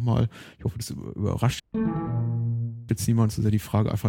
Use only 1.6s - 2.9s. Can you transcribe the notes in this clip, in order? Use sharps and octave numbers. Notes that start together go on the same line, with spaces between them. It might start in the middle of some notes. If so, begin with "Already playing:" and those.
A3
E3
E3
A#2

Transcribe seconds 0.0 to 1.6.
mal, ich hoffe, das überrascht